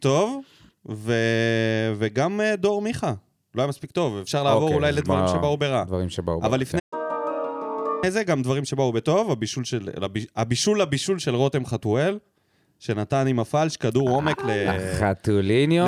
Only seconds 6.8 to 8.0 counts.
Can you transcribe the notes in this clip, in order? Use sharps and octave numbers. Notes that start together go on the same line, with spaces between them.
A#3 D#4 D#5
A#3 D4 D5
C#4 D#4 D#5
A#3
A3
A3
D5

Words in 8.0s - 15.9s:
כן. זה גם דברים שבאו בטוב, הבישול של, הבישול לבישול של רותם חתואל, שנתן עם הפלש כדור עומק ל... חתוליניו,